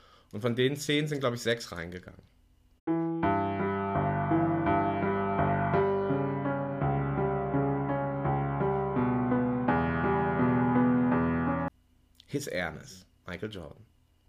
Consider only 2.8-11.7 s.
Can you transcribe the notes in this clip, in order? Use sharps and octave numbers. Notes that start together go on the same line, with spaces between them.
E3
G2
G3
G1
E3
G2
G3
G1
G3
C#3
C#4
C#2
G3
C#3
C#4
C#2
G3
B2
B3
E2
G3
B2
B3
E2
C#4